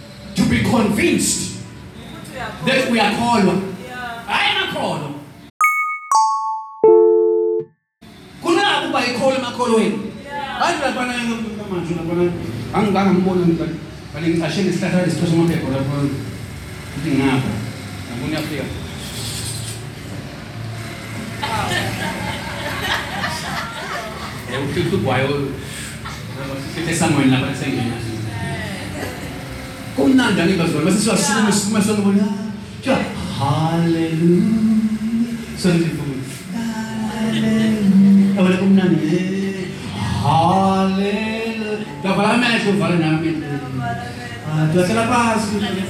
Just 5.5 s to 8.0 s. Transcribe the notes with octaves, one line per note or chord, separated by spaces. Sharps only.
D#6 C#7
A5 C#6
F4 A4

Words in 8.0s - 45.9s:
kunako uba ikholwa emakholweni Yeah. hayi labana manje labana angangambona bale ngicashe nesihlahla lesitho somaphepha lapho ukuthi ngapha ngabona É o filho do Guai. Fica essa mãe lá para sangue. Né? Com nada, nem pastor. Mas isso assim, mas começando a olhar. Já, ah, aleluia. Só de fundo. Aleluia. Agora com nada. Aleluia. Então, Já fala amém, tu fala amém. Ah, tu é aquela paz.